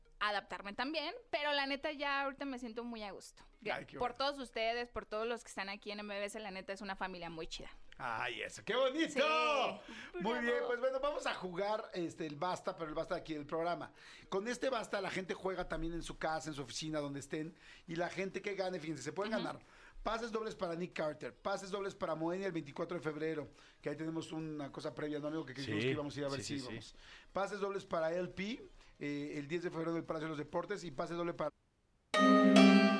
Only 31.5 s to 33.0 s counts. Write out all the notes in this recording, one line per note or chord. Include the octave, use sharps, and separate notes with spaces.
G3 G#3 C4 D#5
G4 E5